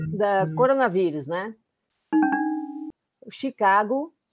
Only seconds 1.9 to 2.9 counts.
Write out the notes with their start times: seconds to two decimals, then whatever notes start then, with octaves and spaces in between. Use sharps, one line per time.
2.13 D#4
2.22 C#4
2.32 D4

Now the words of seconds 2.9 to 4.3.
O Chicago